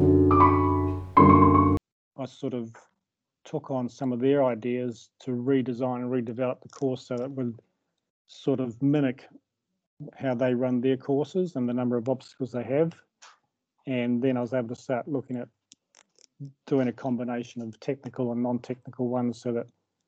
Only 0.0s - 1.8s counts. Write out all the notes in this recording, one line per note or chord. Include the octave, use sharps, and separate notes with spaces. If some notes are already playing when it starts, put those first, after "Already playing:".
Already playing: F#2 D3 F#3
D6
B5 C#6
F#2 D3 G3 A#3 C6
C#6
C6
C#6